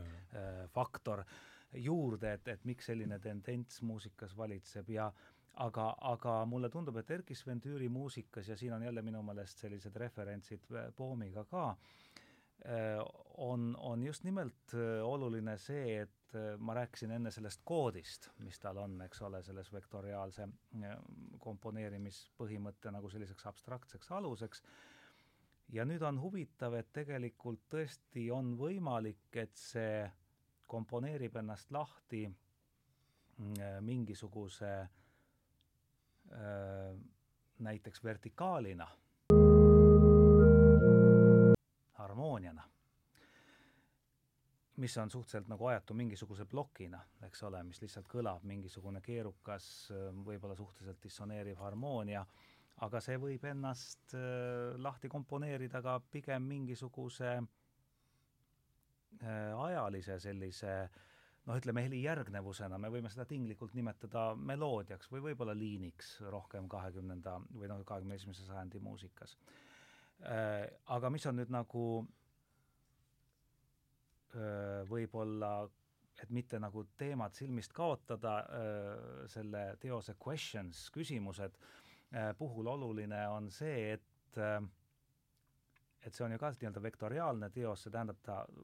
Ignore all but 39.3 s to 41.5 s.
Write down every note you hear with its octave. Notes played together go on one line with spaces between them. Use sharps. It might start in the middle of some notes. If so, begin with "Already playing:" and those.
Already playing: D#2 D#3 G#3 G#4
G#4
A#4
A#2 F3 G#3 A#4